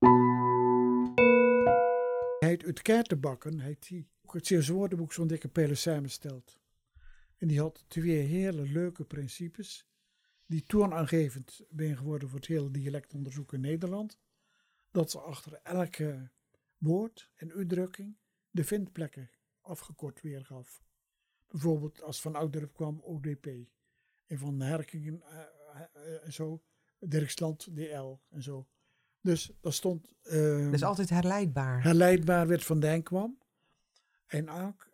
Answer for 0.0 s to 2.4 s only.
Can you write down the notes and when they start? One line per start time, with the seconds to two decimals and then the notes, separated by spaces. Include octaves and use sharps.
0.02 B2 A5 B5
1.18 A#3 B4
1.67 F5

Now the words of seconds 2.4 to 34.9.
heet uit Kaartenbakken, heet die. Het Zeeuws woordenboek zo'n dikke pijlen samenstelt. En die had twee hele leuke principes die toonaangevend zijn geworden voor het hele dialectonderzoek in Nederland. Dat ze achter elke woord en uitdrukking de vindplekken afgekort weergaf. Bijvoorbeeld als van Oudorp kwam ODP. En van Herkingen eh, eh, en zo, Dirksland DL en zo. Dus dat stond eh, Dus altijd herleidbaar. herleidbaar werd vandaan kwam. En ook